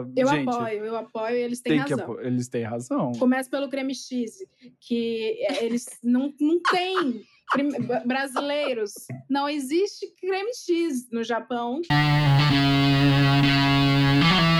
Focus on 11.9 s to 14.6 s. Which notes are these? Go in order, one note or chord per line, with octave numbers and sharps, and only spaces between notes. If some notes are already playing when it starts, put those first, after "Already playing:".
Already playing: D3
C#3
D3
C#3
C#3
E3
F#3
E3